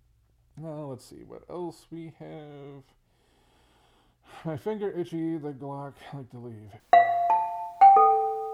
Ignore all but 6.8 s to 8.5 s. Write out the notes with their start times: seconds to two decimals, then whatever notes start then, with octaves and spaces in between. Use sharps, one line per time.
6.93 F5
7.30 A5
7.81 G5
7.96 A4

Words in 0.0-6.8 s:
Well, let's see what else we have. My finger itchy, the Glock like to leave.